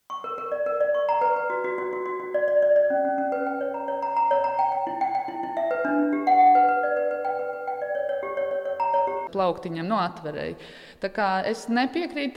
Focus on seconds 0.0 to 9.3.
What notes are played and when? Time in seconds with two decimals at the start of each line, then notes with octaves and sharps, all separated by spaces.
0.10 C#6
0.24 A#4
0.38 A#4
0.52 D5
0.66 A#4
0.81 D5
0.94 C#6
1.09 A#5
1.21 B4
1.36 B4
1.50 F#4
1.64 F#4
1.78 F#4
1.93 F#4
2.06 F#4
2.20 F#4
2.34 D5
2.48 D5
2.62 D5
2.76 D5
2.90 C#4
3.05 C#4
3.18 C#4
3.32 B4
3.46 G5
3.61 C#5
3.74 A#5
3.88 C#5
4.02 A#5
4.17 A#5
4.31 C#5
4.44 A#5
4.59 G5
4.72 G5
4.87 E4
5.01 G5
5.15 G5
5.28 E4
5.43 E4
5.57 E5
5.71 B4
5.85 D4
5.99 D4
6.13 G4
6.27 F#5
6.41 F#5
6.55 B4
6.69 B4
6.83 D5
6.97 B4
7.11 B4
7.25 G5
7.39 B4
7.53 B4
7.67 G5
7.82 D5
7.95 C#5
8.09 C#5
8.23 G4
8.37 C#5
8.51 C#5
8.65 C#5
8.80 A#5
8.94 C#5
9.07 G4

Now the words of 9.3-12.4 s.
plauktiņam no atverēja. Es nepiekrītu